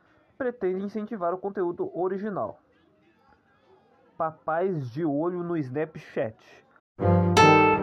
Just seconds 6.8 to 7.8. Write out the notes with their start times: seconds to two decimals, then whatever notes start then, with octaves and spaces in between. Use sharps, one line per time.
6.99 G2 F3
7.37 D#3 G3 A4